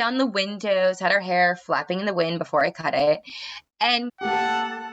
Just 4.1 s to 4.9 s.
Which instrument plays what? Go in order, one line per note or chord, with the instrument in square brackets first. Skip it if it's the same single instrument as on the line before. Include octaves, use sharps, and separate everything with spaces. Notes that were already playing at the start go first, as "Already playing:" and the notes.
[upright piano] A#3 G4 [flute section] A4 A5 [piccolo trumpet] F#5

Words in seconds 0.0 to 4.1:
down the windows, had our hair flapping in the wind before I cut it. And